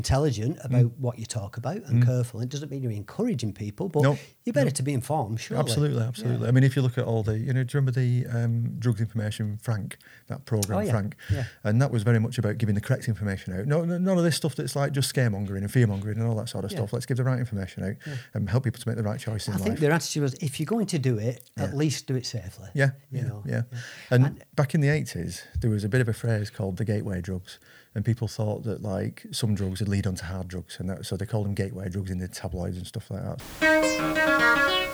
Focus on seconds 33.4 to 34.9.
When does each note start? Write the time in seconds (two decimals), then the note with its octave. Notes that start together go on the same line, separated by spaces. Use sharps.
33.62 D#4
33.83 C5
33.99 D#2
34.15 D#4
34.27 C#4
34.39 A#3
34.55 C#4
34.68 F#4